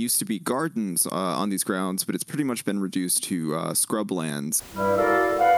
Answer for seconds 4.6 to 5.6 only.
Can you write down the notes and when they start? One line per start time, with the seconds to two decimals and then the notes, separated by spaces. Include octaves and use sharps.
4.73 G2 G3 E4
4.96 E4 F#4 A4 A#4 D5 F5
5.38 B4 F5 F#5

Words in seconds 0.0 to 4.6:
used to be gardens uh, on these grounds, but it's pretty much been reduced to uh, scrublands